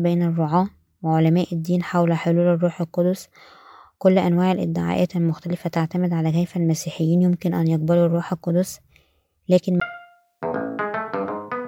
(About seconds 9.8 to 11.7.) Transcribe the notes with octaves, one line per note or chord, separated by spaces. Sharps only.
F5
E2
A1
G#3
A3
G2
G#2
B3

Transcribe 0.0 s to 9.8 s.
بين الرعاة وعلماء الدين حول حلول الروح القدس. كل أنواع الادعاءات المختلفة تعتمد على كيف المسيحيين يمكن أن يقبلوا الروح القدس. لكن